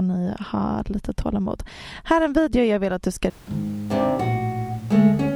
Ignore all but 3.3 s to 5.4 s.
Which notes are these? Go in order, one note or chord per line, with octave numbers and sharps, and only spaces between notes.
G#2 D#3
D#2 C3 D4
A#1 A2 F#4
D2 G#3 A3
C#4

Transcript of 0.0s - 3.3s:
ni ha lite tålamod. Här är en video jag vill att du ska